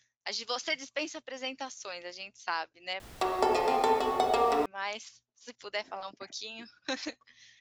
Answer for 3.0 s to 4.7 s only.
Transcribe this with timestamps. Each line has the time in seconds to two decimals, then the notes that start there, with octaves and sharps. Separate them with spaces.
3.21 F#3
3.42 A4
3.55 F3
3.68 C4
3.84 A4
4.00 F#4
4.20 F#5
4.34 A#3
4.52 D3